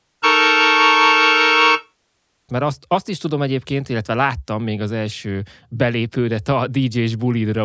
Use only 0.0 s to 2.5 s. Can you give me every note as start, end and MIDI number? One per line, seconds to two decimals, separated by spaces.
0.23 1.75 63
0.23 1.75 69
0.23 1.75 70
0.23 1.75 81
0.23 1.75 82
0.23 1.75 85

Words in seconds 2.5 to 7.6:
Mert azt, azt is tudom egyébként, illetve láttam még az első belépődet a DJ-s bulidra,